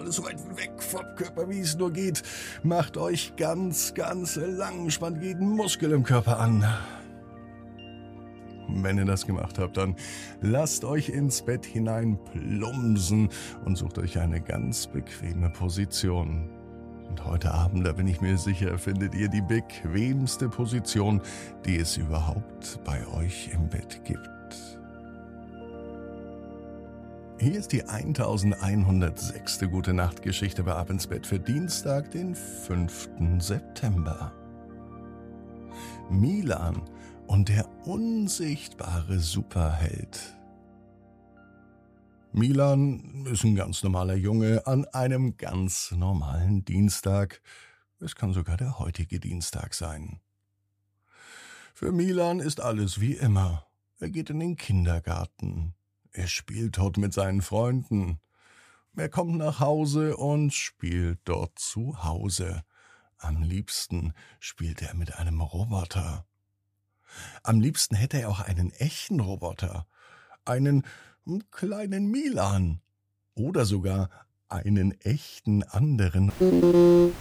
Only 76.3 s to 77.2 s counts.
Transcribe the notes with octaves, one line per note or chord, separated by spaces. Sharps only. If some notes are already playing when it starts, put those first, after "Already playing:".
F#3
F2
F3
F3